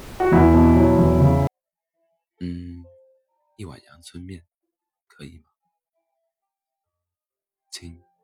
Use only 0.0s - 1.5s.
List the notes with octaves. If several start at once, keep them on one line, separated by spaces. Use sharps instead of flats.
F#4
E2 E4
B2
F#3
E2
C#3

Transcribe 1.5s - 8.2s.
嗯，一碗阳春面，可以吗？请